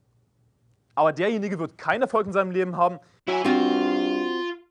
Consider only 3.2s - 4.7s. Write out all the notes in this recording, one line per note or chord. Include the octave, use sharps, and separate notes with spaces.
F#3 E4 G#5
G2 C4 F4 F#4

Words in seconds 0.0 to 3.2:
Aber derjenige wird keinen Erfolg in seinem Leben haben.